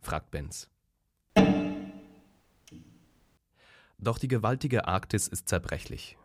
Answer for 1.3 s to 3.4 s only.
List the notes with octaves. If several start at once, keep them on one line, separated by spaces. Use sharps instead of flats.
C2 F#2 D3 C4 D5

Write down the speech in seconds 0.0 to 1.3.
fragt Benz.